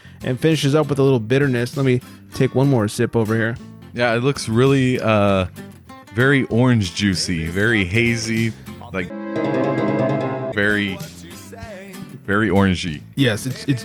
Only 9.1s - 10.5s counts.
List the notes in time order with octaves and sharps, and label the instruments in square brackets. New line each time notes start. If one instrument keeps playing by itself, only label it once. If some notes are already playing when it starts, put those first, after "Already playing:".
Already playing: [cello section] G#3 C#4 E4 C5
[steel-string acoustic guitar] D#3
C#3
C3
C#3
D#3
C#3
C3
C#3
C3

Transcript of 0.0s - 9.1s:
and finishes up with a little bitterness. Let me take one more sip over here. Yeah, it looks really uh very orange juicy, very hazy, like